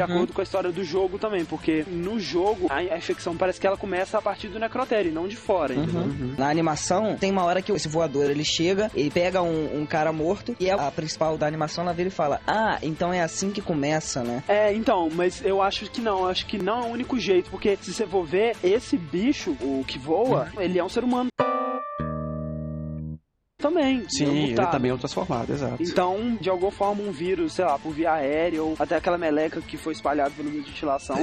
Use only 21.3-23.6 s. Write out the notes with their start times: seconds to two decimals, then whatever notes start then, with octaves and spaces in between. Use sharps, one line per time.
21.40 B3 C4 B4 D5 D#5 D6
22.00 D#2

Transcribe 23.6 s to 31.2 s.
também. Sim, é um ele mutado. também é um transformado, exato. Então, de alguma forma, um vírus, sei lá, por via aérea, ou até aquela meleca que foi espalhada pelo meio de ventilação.